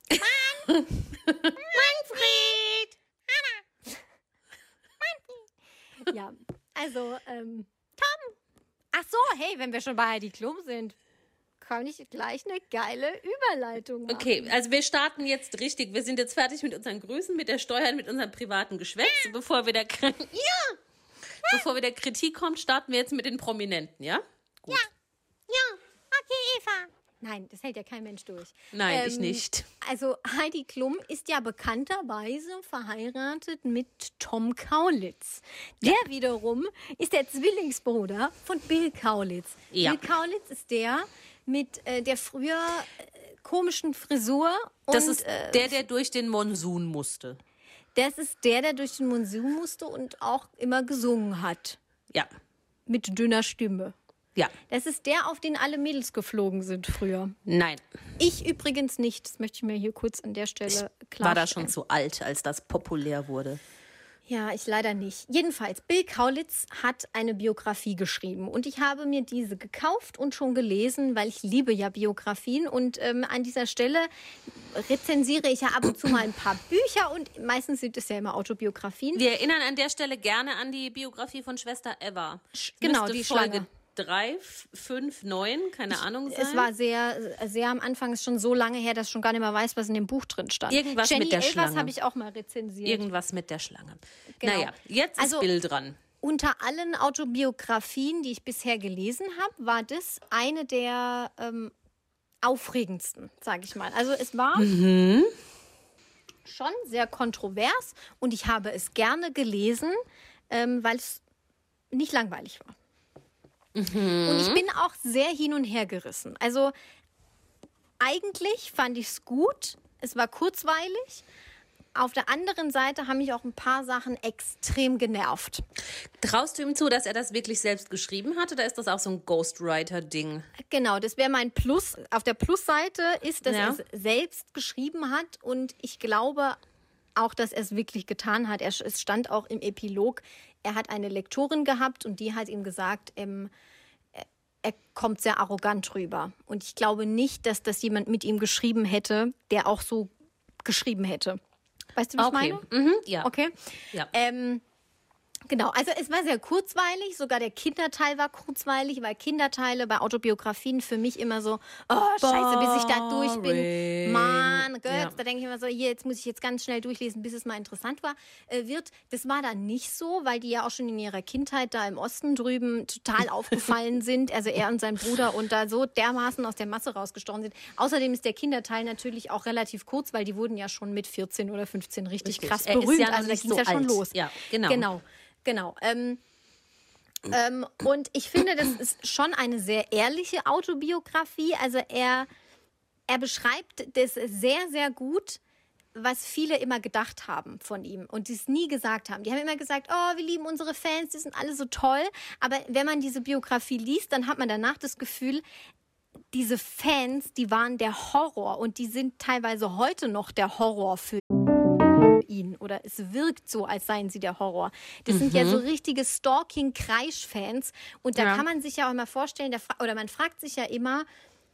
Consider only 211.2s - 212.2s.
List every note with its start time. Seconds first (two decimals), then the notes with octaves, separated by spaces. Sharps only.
211.30 C3 G3
211.47 C2 D4
211.64 C3 F#3
211.80 F#2 D#4
211.97 D#3 A3 A4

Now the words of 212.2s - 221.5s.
ihn oder es wirkt so, als seien sie der Horror. Das sind ja so richtige Stalking-Kreisch-Fans und da Ja. kann man sich ja auch immer vorstellen, oder man fragt sich ja immer,